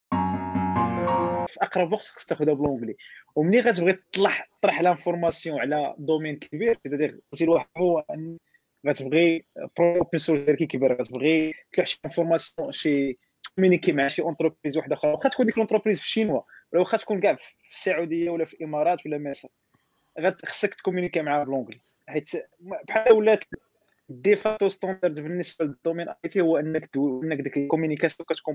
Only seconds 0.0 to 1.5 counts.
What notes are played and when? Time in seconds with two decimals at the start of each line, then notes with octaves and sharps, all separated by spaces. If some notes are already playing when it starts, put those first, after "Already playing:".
0.12 F#2 A#5 C#6
0.33 F#2
0.55 F#2
0.76 A#2 G#5 C6
0.97 F3
1.07 A#5 C#6
1.18 F3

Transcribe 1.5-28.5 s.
في أقرب وقت خصك تاخذها بالونجلي وملي غتبغي تطلع طرح لانفورماسيون على دومين كبير سيتادير قلتي لواحد هو غتبغي بروبي سورس كبير غتبغي تلوح شي انفورماسيون شي كومينيكي مع شي اونتربريز واحدة أخرى. واخا تكون ديك الاونتربريز في الشينوا ولا واخا تكون كاع في السعودية ولا في الإمارات ولا مصر خصك ت communiquer معاها ب l'anglais حيت بحال ولات de facto standard بالنسبة لل domaine IT هو إنك إنك ديك ال communication كتكون